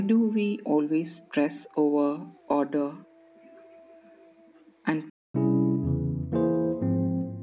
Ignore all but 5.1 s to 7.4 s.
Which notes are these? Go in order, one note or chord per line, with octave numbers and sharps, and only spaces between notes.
C3 G3 C#4 E4 G#4
E2 C#3 E3
E3 A#3 E4 G#4 C5
G#2 F3 C4